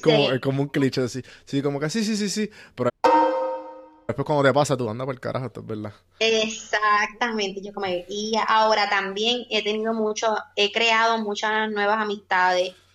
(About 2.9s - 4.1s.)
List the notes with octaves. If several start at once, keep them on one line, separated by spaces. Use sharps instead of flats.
D#4 C5 A#5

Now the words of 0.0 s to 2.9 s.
Es como, es como un cliché, sí, sí, como que sí, sí, sí, sí, pero